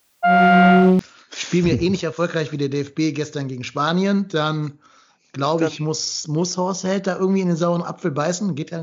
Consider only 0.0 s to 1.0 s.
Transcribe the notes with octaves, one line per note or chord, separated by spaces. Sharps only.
F#3 F5